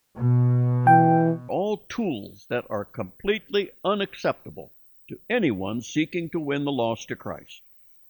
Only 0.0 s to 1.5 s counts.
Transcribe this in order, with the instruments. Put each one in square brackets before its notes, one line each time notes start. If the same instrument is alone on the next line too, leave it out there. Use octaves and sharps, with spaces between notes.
[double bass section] B2
[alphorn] E3 [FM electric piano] G5